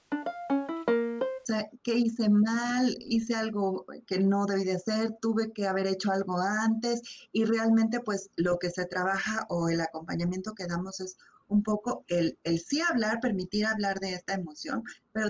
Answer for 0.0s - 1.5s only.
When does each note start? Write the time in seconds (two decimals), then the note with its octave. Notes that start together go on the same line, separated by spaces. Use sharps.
0.12 D4
0.26 F5
0.50 C#4
0.69 E4
0.88 A#3
1.21 C5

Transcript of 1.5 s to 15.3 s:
sea, ¿qué hice mal? Hice algo que no debí de hacer, tuve que haber hecho algo antes y realmente pues lo que se trabaja o el acompañamiento que damos es un poco el, el sí hablar, permitir hablar de esta emoción, pero